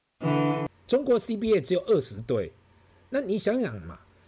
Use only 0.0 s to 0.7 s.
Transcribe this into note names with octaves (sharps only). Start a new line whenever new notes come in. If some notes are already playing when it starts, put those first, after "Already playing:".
D3 E3